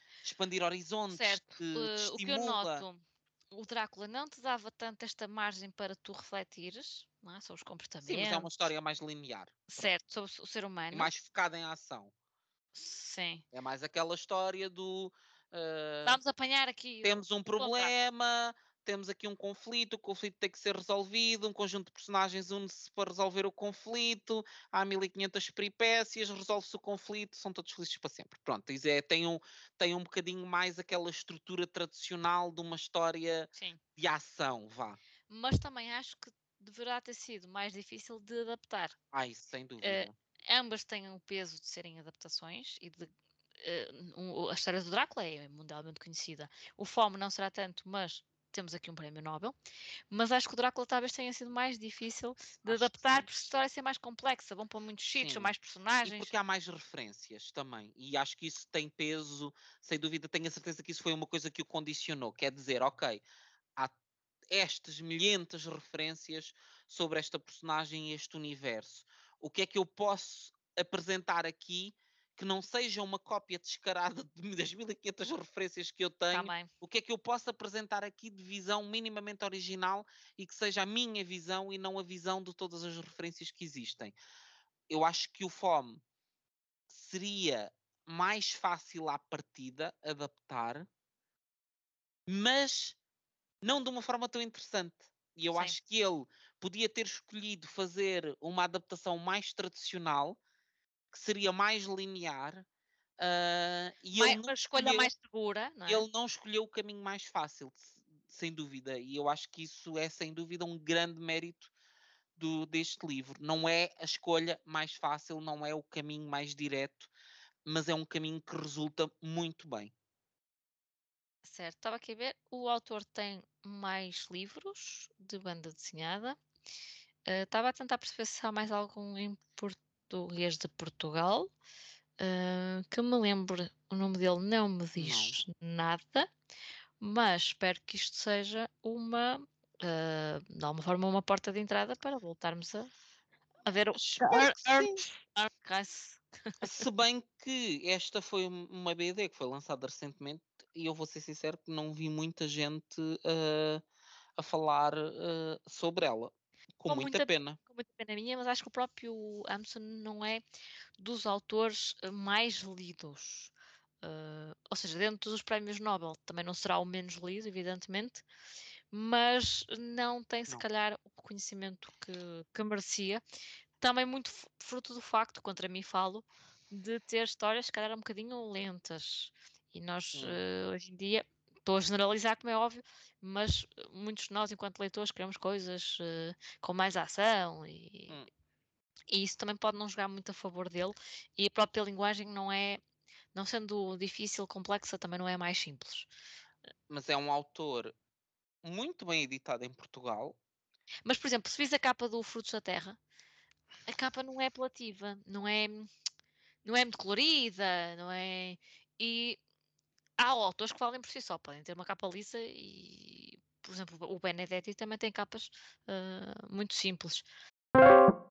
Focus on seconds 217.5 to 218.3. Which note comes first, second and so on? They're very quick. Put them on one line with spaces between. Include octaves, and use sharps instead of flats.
C4 C5 F5 C#5 G4